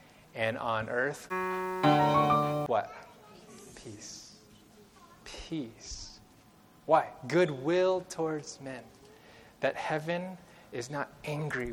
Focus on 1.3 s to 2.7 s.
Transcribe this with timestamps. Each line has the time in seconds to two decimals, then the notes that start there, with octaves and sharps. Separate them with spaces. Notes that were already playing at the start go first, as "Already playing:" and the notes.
Already playing: F#3
1.83 D3 G5
1.99 A#5
2.14 C#6
2.30 D6